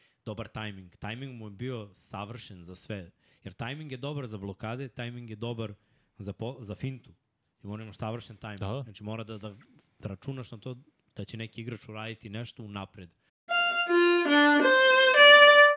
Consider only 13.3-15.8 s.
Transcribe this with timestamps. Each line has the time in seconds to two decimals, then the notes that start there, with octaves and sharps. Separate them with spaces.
13.50 F5
13.88 F4
14.28 D4
14.62 C5
15.16 D5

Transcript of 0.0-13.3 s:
dobar tajming. Tajming mu je bio savršen za sve. Jer tajming je dobar za blokade, tajming je dobar za, po, za fintu. I mora imaš savršen tajming. Da. Znači mora da, da, da računaš na to da će neki igrač uraditi nešto unapred